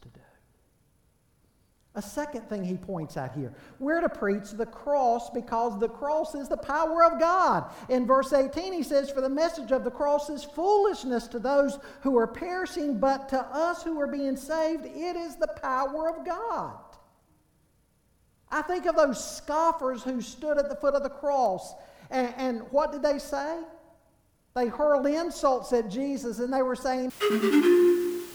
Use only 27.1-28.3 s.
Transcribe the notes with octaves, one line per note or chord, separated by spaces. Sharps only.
G#4
A3
G4
D4
F4